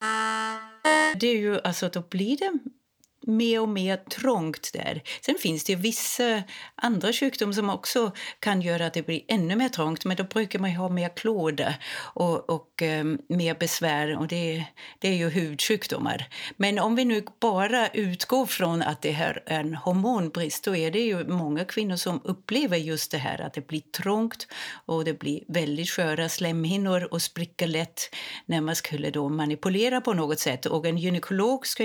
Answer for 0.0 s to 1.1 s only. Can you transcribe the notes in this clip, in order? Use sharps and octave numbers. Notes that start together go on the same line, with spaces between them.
A3
D#4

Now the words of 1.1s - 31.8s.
det ju, alltså då blir det mer och mer trångt där. Sen finns det vissa andra sjukdomar som också kan göra att det blir ännu mer trångt, men då brukar man ha mer klåda och, och um, mer besvär och det, det är ju hudsjukdomar. Men om vi nu bara utgår från att det här är en hormonbrist, då är det ju många kvinnor som upplever just det här att det blir trångt och det blir väldigt sköra slemhinnor och spricker lätt när man skulle då manipulera på något sätt. Och en gynekolog ska